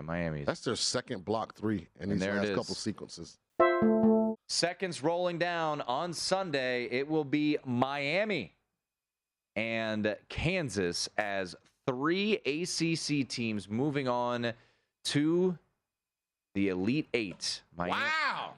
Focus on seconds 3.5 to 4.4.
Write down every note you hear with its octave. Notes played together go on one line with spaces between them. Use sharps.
F4 C5 E5
A3
A3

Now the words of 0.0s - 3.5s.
Miami. That's their second block three in And these last couple sequences.